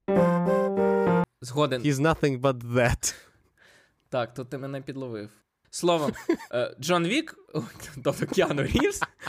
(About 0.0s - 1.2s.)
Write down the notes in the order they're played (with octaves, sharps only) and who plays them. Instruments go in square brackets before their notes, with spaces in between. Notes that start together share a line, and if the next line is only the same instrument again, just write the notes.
[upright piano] G3
[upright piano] F3 [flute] C5
[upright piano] G3 [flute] C5
[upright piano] G3 [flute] A#4
[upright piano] F3